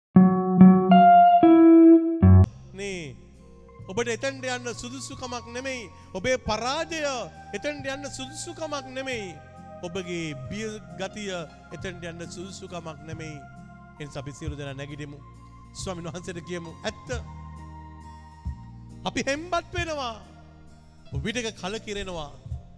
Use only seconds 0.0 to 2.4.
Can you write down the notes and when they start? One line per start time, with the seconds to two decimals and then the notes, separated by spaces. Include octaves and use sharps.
0.16 F#3
0.61 F#3
0.91 F5
1.43 E4
2.22 F#2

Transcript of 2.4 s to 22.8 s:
නේ ඔබට එතැන්ට යන්න සුදුසුකමක් නෙමෙයි. ඔබේ පරාජය එතැන්ට යන්න සුදුසුකමක් නෙමෙයි. ඔබගේ බිය ගතිය එතැන්ට යන්න සුදුසුකමක් නෙමෙයි. එන් අපි සියලු දෙනා නැගිටෙමු. ස්වාමීන් වහන්සේට කියමු ඇත්ත. අපි හෙම්බත් වෙනවා. විටක කලකිරෙනවා.